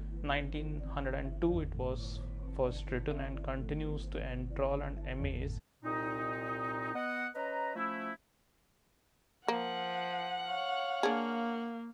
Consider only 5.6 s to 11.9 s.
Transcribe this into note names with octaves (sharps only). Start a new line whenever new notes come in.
C2 A#2 C4 D#4
B3 D#5 F#5
C#4 B4 D#5 A#5
F3 A3 C#4 E4
F3 A#3 F#5
C#5 F5
A#3 D4 G#4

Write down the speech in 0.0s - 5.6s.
1902. It was first written and continues to enthrall and amaze.